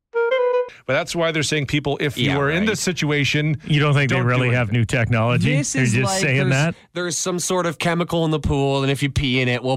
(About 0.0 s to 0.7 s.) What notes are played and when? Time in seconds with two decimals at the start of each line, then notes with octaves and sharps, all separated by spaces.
0.15 A#4
0.31 C5
0.38 B4
0.53 B4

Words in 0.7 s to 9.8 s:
But that's why they're saying people, if you Yeah, are in this situation, you don't think Don't they do really have new technology? This They're is just like saying there's, that? there's some sort of chemical in the pool, and if you pee in it, we'll